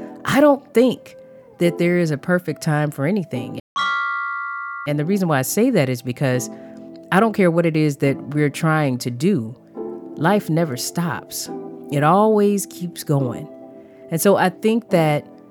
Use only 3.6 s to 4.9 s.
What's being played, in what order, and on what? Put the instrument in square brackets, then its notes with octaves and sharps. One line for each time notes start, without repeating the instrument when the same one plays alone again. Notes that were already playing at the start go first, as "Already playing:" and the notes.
[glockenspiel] C#6 D6 F6 B6